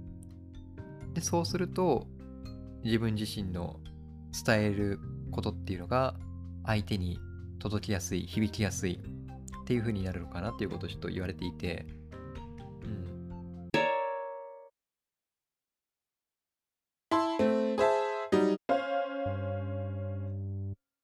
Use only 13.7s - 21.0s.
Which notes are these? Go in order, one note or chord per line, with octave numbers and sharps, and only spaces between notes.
A#4 C#5 D5 E5
E4 A5 C6
A3 C4
G#4 C5 E5 A5
F#3 G3 D#4
C#4 C5 F5
G2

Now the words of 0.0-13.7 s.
でそうすると自分自身の伝えることっていうのが相手に届きやすい響きやすいっていう風になるのかなっていうことをちょっと言われていて。うん。